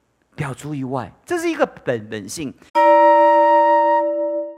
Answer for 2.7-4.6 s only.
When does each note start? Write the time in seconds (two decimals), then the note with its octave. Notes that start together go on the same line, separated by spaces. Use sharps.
2.75 E4 D5 A#5